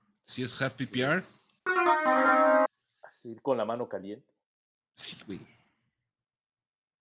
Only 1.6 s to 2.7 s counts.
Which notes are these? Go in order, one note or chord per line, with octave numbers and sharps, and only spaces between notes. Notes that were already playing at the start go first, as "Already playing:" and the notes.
F#4
F4
D#4
C4
C#4
C4